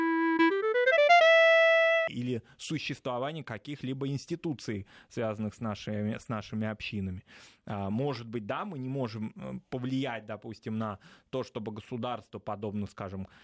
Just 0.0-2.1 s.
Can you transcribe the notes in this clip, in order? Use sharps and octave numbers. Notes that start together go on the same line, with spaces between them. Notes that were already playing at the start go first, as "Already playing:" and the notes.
Already playing: E4
E4
G4
A4
B4
C5
E5
D5
F5
E5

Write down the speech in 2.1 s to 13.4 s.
или существования каких-либо институций, связанных с нашими, с нашими общинами. А, может быть, да, мы не можем э, повлиять, допустим, на то, чтобы государство, подобно, скажем,